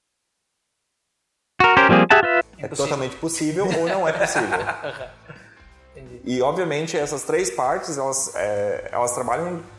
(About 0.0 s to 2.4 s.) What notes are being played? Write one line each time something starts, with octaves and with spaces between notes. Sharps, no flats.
F#4 A#4
C#4 G4 A#4 C5
F3 G3 A#3 C4 G#4
G4 G#4 E5 F#5 A5
F4 B4 E5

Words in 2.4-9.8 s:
é, é totalmente possível ou não é possível. e obviamente essas três partes elas, é, elas trabalham